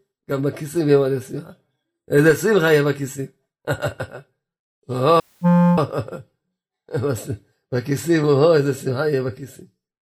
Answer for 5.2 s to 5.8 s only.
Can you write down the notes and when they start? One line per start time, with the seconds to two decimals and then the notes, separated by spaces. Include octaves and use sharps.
5.44 F3